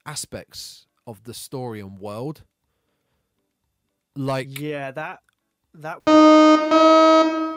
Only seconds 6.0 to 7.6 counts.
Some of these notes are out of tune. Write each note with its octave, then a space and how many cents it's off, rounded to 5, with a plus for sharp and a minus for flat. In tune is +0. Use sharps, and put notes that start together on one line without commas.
D#4 -10
D#4 +45